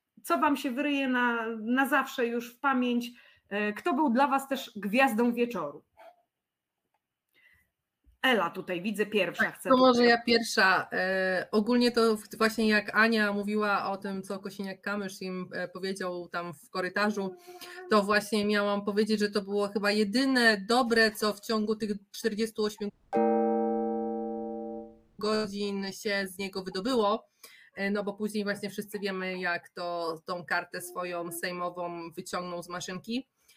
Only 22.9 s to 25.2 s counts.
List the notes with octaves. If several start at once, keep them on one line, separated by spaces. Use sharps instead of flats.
A3 E4 A#4 D5 G5